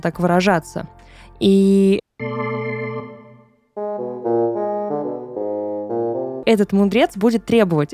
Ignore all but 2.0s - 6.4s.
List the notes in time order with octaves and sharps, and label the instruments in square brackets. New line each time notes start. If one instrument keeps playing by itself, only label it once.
[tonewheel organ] B2 A3 A4 D5 C6
[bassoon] G#3
B2
A#2
G#3
D3
B2
G#2
A#2
C3